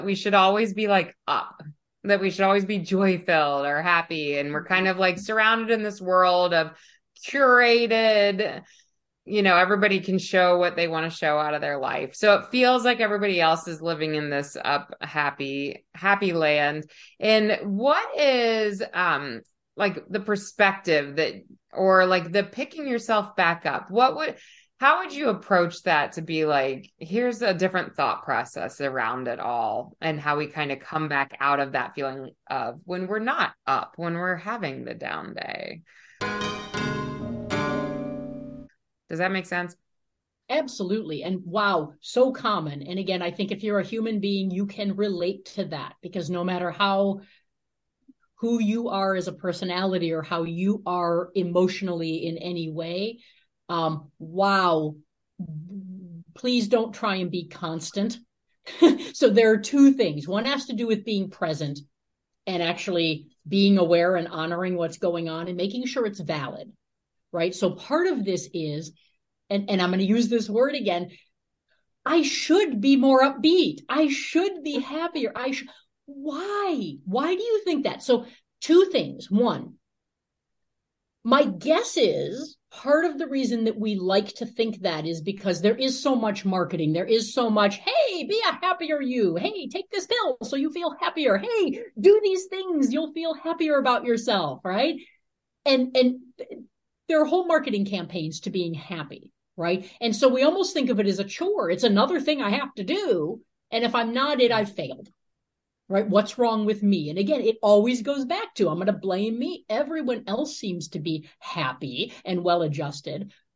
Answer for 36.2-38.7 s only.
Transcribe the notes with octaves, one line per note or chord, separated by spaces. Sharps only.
G#3 B3
D#5 G5
D2 B2 G#3 A3 C5
E1 A#2 D#5
D3 G#3 G4 D7
B3 C#4 D5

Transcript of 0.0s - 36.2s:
we should always be like up, that we should always be joy filled or happy. And we're kind of like surrounded in this world of curated, you know, everybody can show what they want to show out of their life. So it feels like everybody else is living in this up happy, happy land. And what is, um, like the perspective that or like the picking yourself back up what would how would you approach that to be like here's a different thought process around it all and how we kind of come back out of that feeling of when we're not up when we're having the down day